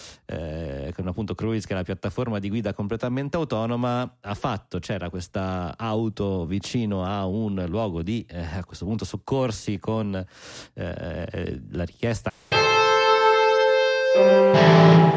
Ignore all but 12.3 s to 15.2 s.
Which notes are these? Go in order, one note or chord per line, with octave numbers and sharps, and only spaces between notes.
A4 C5
G3
D3 E3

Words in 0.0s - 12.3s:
eh, con appunto Cruise che è la piattaforma di guida completamente autonoma ha fatto c'era questa auto vicino a un luogo di eh, a questo punto soccorsi con eh, la richiesta